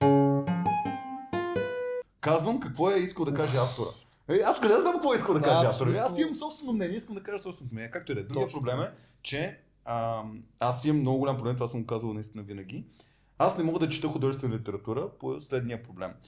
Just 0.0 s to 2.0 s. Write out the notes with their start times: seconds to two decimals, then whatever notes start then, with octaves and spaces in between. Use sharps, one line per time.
0.01 C#3
0.47 F3
0.66 G#5
0.85 C4
1.33 F4
1.56 B4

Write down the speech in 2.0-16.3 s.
казвам какво е искал да каже автора. Е, аз къде знам какво искал да автора? абсолютно. Аз имам собствено мнение, искам да кажа собственото мнение. Както и да е. Другия Точно. проблем е, че а, аз имам много голям проблем, това съм го казвал наистина винаги. Аз не мога да чета художествена литература по следния проблем.